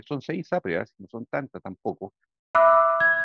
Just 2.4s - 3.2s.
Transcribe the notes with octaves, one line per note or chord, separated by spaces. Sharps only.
E5 B5 D6 E6 F#6
G#6